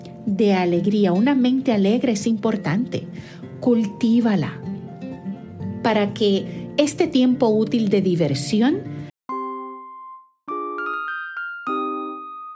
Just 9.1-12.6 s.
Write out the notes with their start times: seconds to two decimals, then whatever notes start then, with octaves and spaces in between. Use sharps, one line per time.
9.29 C4 G4 C6
10.48 D4 F4 G#4 D6
10.78 F6
10.86 D#6
10.94 F6
11.08 G6
11.37 F6
11.67 C4 D#4 G4 D#6